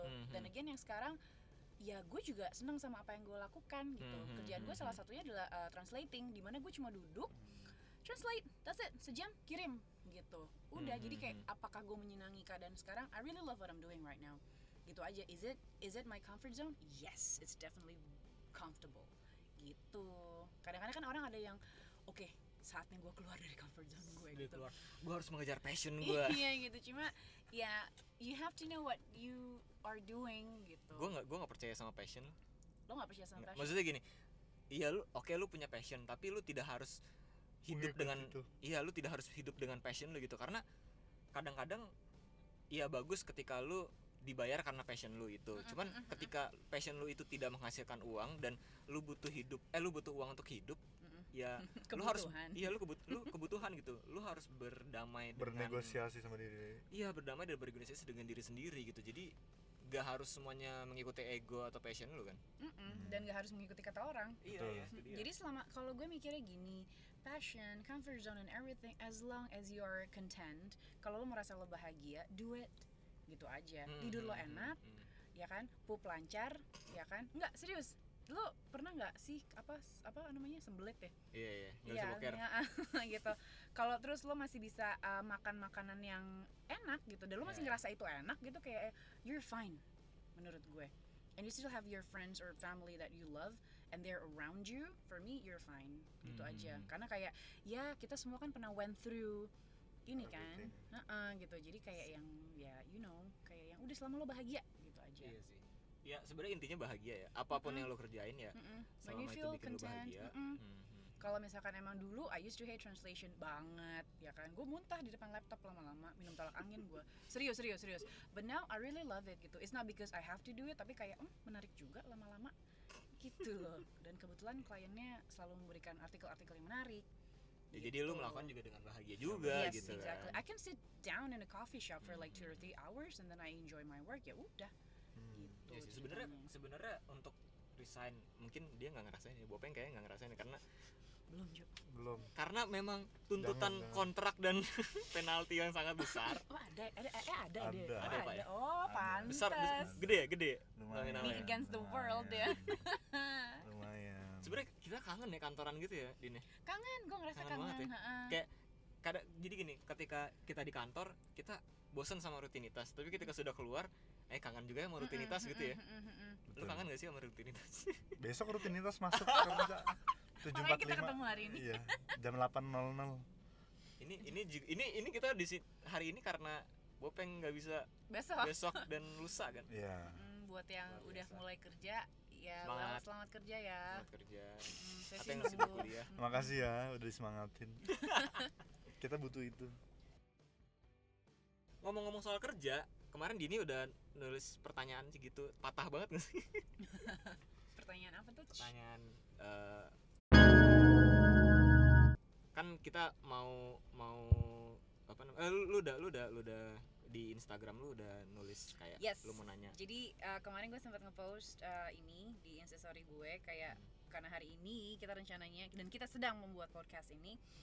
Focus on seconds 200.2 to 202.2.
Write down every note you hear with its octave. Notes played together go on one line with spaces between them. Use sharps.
D2 B2 G#3 D#4 F#6 G#6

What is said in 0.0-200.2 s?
Hmm, dan hmm. again yang sekarang ya gue juga senang sama apa yang gue lakukan gitu. Hmm, hmm, kerjaan gue hmm, salah hmm. satunya adalah uh, translating di mana gue cuma duduk translate that's it sejam kirim gitu. Udah Hmm, jadi hmm, kayak hmm. apakah gue menyenangi keadaan sekarang? I really love what I'm doing right now. Gitu aja. Is it is it my comfort zone? Yes it's definitely comfortable gitu kadang-kadang kan orang ada yang oke saatnya gue keluar dari comfort zone gue gitu keluar. Gue harus mengejar passion gue. iya gitu cuma ya you have to know what you are doing gitu gue nggak gue nggak percaya sama passion. lo nggak percaya sama passion Maksudnya gini, iya lu oke lu punya passion tapi lu tidak harus hidup Mengikuti dengan itu. iya lu tidak harus hidup dengan passion lu gitu karena kadang-kadang iya bagus ketika lu dibayar karena passion lu itu. Cuman ketika passion lu itu tidak menghasilkan uang dan lu butuh hidup eh lu butuh uang untuk hidup ya lu harus Kebutuhan. iya lu kebut lu kebutuhan gitu. Lu harus berdamai dengan bernegosiasi sama diri. Iya berdamai dan bernegosiasi dengan diri sendiri gitu. Jadi gak harus semuanya mengikuti ego atau passion lu kan. Mm-mm, dan gak harus mengikuti kata orang Iya, Betul. iya, itu dia. Jadi selama kalau gue mikirnya gini, passion, comfort zone and everything as long as you are content, kalau lo merasa lo bahagia, do it. Gitu aja. Hmm, Tidur lo hmm, hmm, enak, hmm. ya kan? Pup lancar, ya kan? Enggak, serius. lo pernah nggak sih apa apa namanya sembelit ya iya iya nggak ya, gitu. Kalau terus lo masih bisa uh, makan makanan yang enak gitu, dan lo masih Iya. ngerasa itu enak gitu kayak you're fine menurut gue. And you still have your friends or family that you love and they're around you. For me, you're fine gitu Hmm. aja. Karena kayak ya kita semua kan pernah went through ini kan, Everything. Heeh, gitu. Jadi kayak yang ya you know kayak yang udah selama lo bahagia gitu aja. iya sih ya sebenarnya intinya bahagia ya apa pun Mm-mm. yang lo kerjain ya Mm-mm. When selama you itu bikin lo content, bahagia mm-mm. hmm, hmm. kalau misalkan emang dulu I used to hate translation banget ya kan gue muntah di depan laptop lama-lama minum tolak angin gue serius serius serius but now I really love it gitu it's not because I have to do it tapi kayak hmm, menarik juga lama-lama gitu loh dan kebetulan kliennya selalu memberikan artikel-artikel yang menarik Ya, jadi lo Gitu. melakukan juga dengan bahagia juga yes gitu exactly kan I can sit down in a coffee shop for like two or three hours and then I enjoy my work ya udah Hmm. gitu Ya sih, sebenarnya sebenarnya untuk resign mungkin dia nggak ngerasain ya Bopeng kayaknya nggak ngerasain ya, karena belum juga belum karena memang tuntutan Jangan, jangan. kontrak dan penalti yang sangat besar oh ada ada eh ada Ada. Oh, Ada, Pak, ya? oh Ada. pantas besar bes- gede ya gede lumayan against the world ya. Sebenarnya kita kangen ya kantoran gitu ya Din ya. kangen gue ngerasa Kangen kangen, banget ya. heeh. kayak kada jadi gini ketika kita di kantor kita bosan sama rutinitas tapi ketika sudah keluar eh kangen juga ya sama rutinitas gitu ya Mm, mm, mm, mm. lu Betul. kangen gak sih sama rutinitas besok rutinitas masuk kerja tujuh Makanya kita ketemu hari ini. iya jam 8.00 ini ini juga- ini ini kita di si- hari ini karena Bopeng nggak bisa besok besok dan lusa kan iya Hmm, buat yang Luar udah biasa. mulai kerja ya Semangat. selamat kerja ya. Selamat kerja. Hmm, saya sih berkuliah makasih ya udah disemangatin. Kita butuh itu. Ngomong-ngomong soal kerja kemarin Dini udah nulis pertanyaan sih gitu. Patah banget gak sih? Pertanyaan apa tuh? Pertanyaan eh,